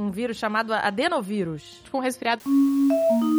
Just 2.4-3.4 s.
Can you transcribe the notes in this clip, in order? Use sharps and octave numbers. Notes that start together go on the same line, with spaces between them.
C#4
E5
A#3
D#4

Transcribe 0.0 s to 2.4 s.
um vírus chamado adenovírus. Tipo um resfriado,